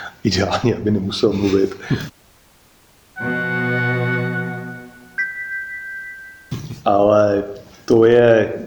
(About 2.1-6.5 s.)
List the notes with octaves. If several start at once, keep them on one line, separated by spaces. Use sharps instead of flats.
B2 F3 F#5
G6 B6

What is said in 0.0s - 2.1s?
ideálně, aby nemusel mluvit.